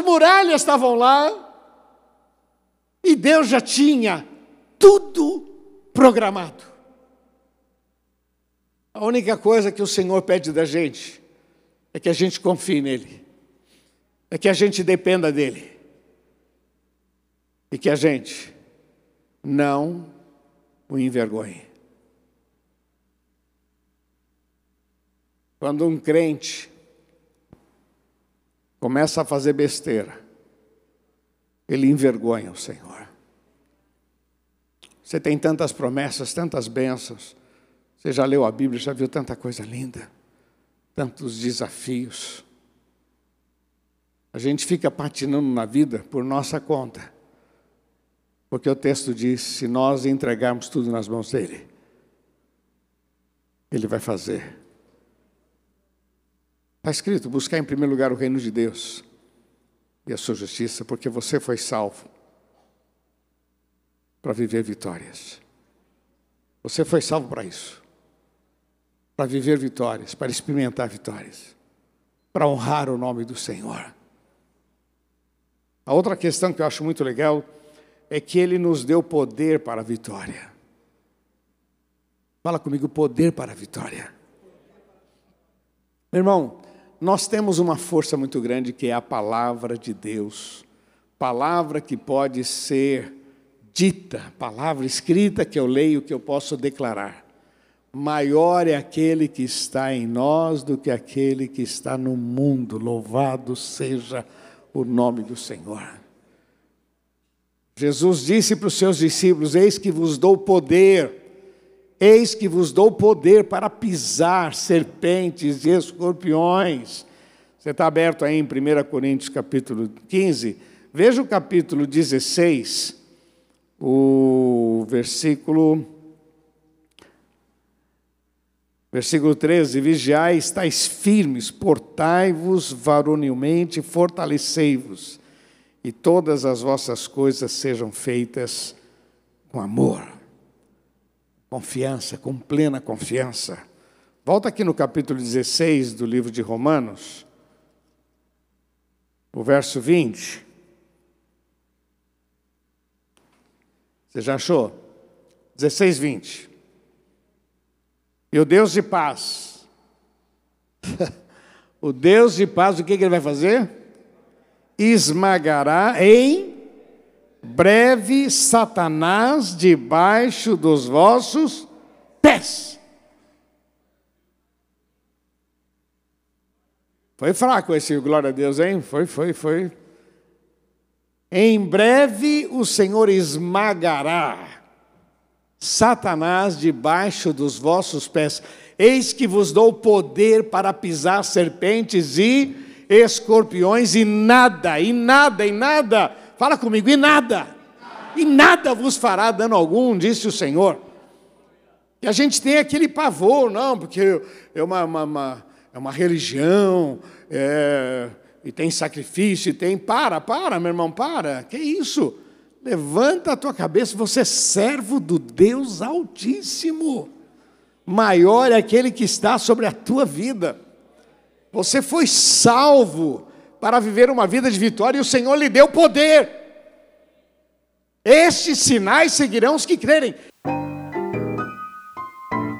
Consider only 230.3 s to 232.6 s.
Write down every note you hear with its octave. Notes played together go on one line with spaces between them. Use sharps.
G1 D4 C5 G5 A#5 D#7
G3 F4 A5 B6
D#1 D#3 G3 G#3 B3 D7
D#6 F#6
C6
A#1 G2 A3 B5 C6 B6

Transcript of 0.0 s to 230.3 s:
muralhas estavam lá, e Deus já tinha tudo programado. A única coisa que o Senhor pede da gente é que a gente confie nele, é que a gente dependa dele, e que a gente não o envergonhe. Quando um crente começa a fazer besteira, ele envergonha o Senhor. Você tem tantas promessas, tantas bênçãos. Você já leu a Bíblia, já viu tanta coisa linda tantos desafios. A gente fica patinando na vida por nossa conta. Porque o texto diz: se nós entregarmos tudo nas mãos dele, ele vai fazer. Está escrito: buscar em primeiro lugar o reino de Deus e a sua justiça, porque você foi salvo para viver vitórias. Você foi salvo para isso para viver vitórias, para experimentar vitórias, para honrar o nome do Senhor. A outra questão que eu acho muito legal é que Ele nos deu poder para a vitória. Fala comigo, poder para a vitória. Meu irmão, nós temos uma força muito grande que é a palavra de Deus palavra que pode ser dita, palavra escrita que eu leio, que eu posso declarar. Maior é aquele que está em nós do que aquele que está no mundo. Louvado seja o nome do Senhor. Jesus disse para os seus discípulos: Eis que vos dou poder, eis que vos dou poder para pisar serpentes e escorpiões. Você está aberto aí em 1 Coríntios capítulo 15? Veja o capítulo 16, o versículo. Versículo 13: Vigiai, estáis firmes, portai-vos varonilmente, fortalecei-vos e todas as vossas coisas sejam feitas com amor, confiança, com plena confiança. Volta aqui no capítulo 16 do livro de Romanos, o verso 20. Você já achou? 16, 20. E o Deus de paz. o Deus de paz, o que, que ele vai fazer? esmagará em breve Satanás debaixo dos vossos pés. Foi fraco esse glória a Deus, hein? Foi, foi, foi. Em breve o Senhor esmagará Satanás debaixo dos vossos pés. Eis que vos dou poder para pisar serpentes e escorpiões e nada, e nada, e nada, fala comigo, e nada, e nada vos fará dano algum, disse o Senhor. E a gente tem aquele pavor, não, porque é uma, uma, uma é uma religião, é, e tem sacrifício, e tem. Para, para, meu irmão, para, que isso? Levanta a tua cabeça, você é servo do Deus Altíssimo. Maior é aquele que está sobre a tua vida. Você foi salvo para viver uma vida de vitória e o Senhor lhe deu poder. Estes sinais seguirão os que crerem